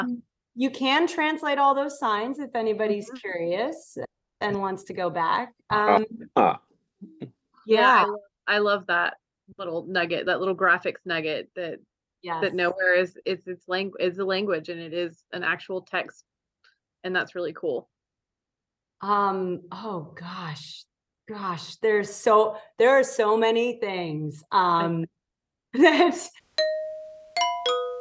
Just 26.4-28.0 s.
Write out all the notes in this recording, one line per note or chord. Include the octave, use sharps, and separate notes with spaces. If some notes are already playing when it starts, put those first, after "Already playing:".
D#5
F5 B5
B4 D#6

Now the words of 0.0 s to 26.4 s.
um, you can translate all those signs if anybody's Mhm. curious and wants to go back. Um, Huh. yeah, I, I love that little nugget, that little graphics nugget that yes. that Knowhere is it's it's language is a language and it is an actual text. And that's really cool. Um, oh gosh, gosh, there's so there are so many things um that